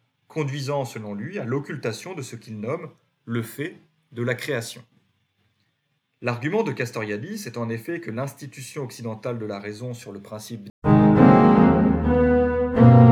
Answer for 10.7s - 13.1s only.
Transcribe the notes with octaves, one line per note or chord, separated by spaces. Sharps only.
G#1 C3 D#3 G#3
D3 F3 F#3 G#3 A#3 C4
D#2
B3
G2 B2 A#3 C4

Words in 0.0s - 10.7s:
conduisant selon lui à l'occultation de ce qu'il nomme le fait de la création. L'argument de Castoriadis est en effet que l'institution occidentale de la raison sur le principe